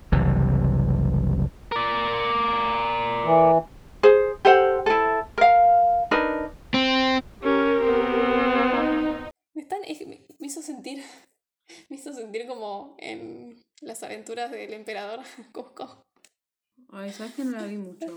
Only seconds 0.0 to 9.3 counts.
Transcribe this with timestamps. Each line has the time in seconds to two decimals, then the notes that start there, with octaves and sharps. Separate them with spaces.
0.12 F#1 C2 C3 E3
1.72 A#4 D5
3.25 E3
4.03 G#4 C5
4.45 G4 A4 C5 F#5
4.86 E4 A4
5.38 A#4 F5
6.11 D4 D#4 A#4 B4
6.74 C4
7.43 C#4 G4 A#4
7.84 B3 C4
8.71 D#4